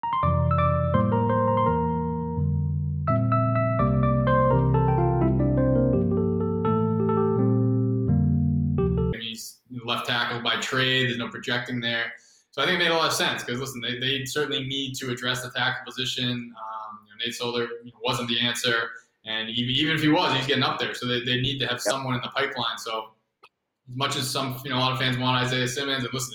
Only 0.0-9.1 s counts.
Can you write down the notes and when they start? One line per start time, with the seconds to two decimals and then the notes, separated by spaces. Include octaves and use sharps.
0.03 A#5
0.13 C6
0.23 F2 C3 E3 D5 D6
0.51 E6
0.58 D5 D6
0.94 A2 G3 A#3 C5 C6
1.12 A#4 A#5
1.29 C5 C6
1.48 A#5
1.57 C6
1.66 E2 E3 A#3 A#4 A#5
2.37 F2 D3 G3
3.07 A#2 G3 C4 E5 E6
3.32 E5 E6
3.55 E5 E6
3.79 C2 C3 G3 A#3 D5 D6
4.03 D5 D6
4.27 C5 C6
4.50 C2 C3 E3 A#4 A#5
4.74 A4 A5
4.88 G5
4.98 F4 F5
5.21 C2 C3 G3 C4 E4 E5
5.39 D4 D5
5.57 C4 C5
5.75 A#3 A#4
5.93 G2 F3 A#3 G4
6.11 G4
6.17 A4
6.41 A4
6.65 A2 E3 A3 A4
7.00 G4
7.09 A4
7.17 G4
7.36 A#2 G3 C4
8.07 F2 D3 G3 A#3
8.78 D2 C3 F3 G4
8.98 A4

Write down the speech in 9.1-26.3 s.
I mean, he's left tackle by trade. There's no projecting there. So I think it made a lot of sense because, listen, they, they certainly need to address the tackle position. Um, you know, Nate Solder you know, wasn't the answer. And even if he was, he's getting up there. So they, they need to have someone in the pipeline. So as much as some, you know, a lot of fans want Isaiah Simmons, and listen,